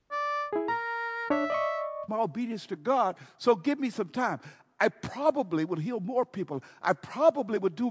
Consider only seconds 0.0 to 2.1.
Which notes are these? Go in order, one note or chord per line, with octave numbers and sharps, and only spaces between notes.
D5
E4 G#4
A#4 A#5
D4 C#5 E5
D5 D#5 C#6